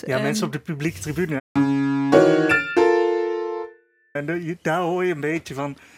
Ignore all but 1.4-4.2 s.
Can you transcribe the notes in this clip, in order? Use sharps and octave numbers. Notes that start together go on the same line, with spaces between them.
C#3
D#3 E3 F#4 C#5
F6 A6 D7 E7
F4 A4 A#4